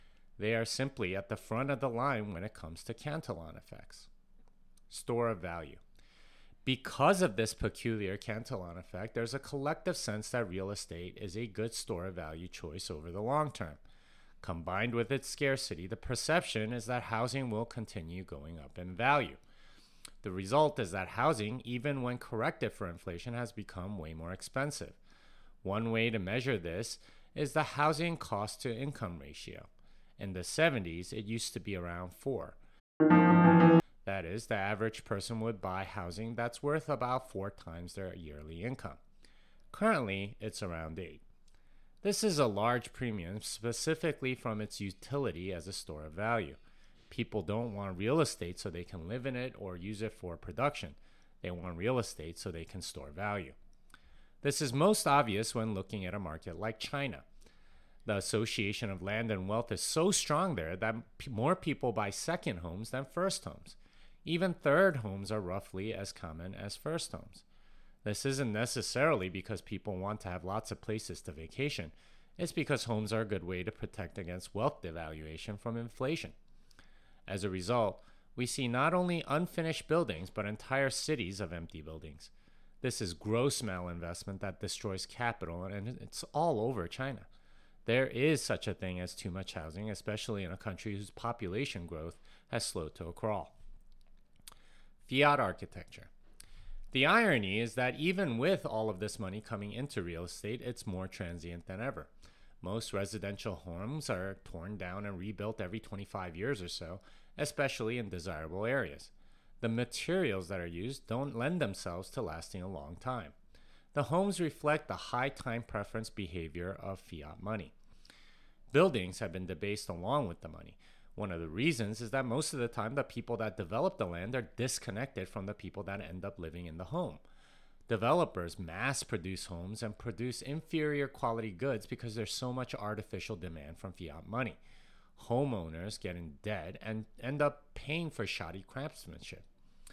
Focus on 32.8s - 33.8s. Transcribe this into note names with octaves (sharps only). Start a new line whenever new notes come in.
D#3
F3
F3
E3
E3